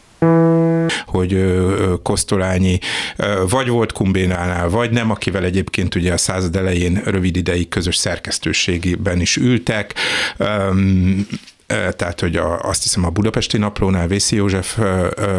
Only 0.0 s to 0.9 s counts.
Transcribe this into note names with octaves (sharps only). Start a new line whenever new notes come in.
E3